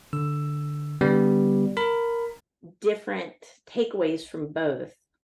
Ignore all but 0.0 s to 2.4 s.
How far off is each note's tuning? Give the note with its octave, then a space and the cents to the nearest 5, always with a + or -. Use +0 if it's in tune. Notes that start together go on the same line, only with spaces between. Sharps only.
D3 +0 E6 +10
D3 -30 G3 +0 B3 +0
A#4 +0 B5 +15